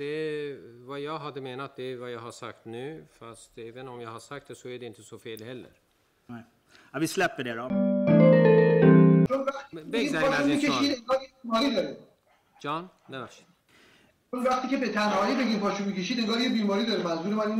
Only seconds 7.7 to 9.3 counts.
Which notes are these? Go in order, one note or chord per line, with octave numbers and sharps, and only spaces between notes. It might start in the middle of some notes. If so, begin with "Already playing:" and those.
Already playing: G3 B3 D5
E3 A3 D4 D5
C5
A#4
A4
A#4
A4
E3 G3 C4 G4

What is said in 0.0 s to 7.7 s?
det är vad jag hade menat, det är vad jag har sagt nu. Fast även om jag har sagt det så är det inte så fel heller. Nej. Ja, vi släpper det då.